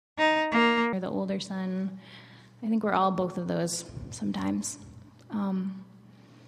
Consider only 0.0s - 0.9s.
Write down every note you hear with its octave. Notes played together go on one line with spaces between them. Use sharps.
D#4
A#3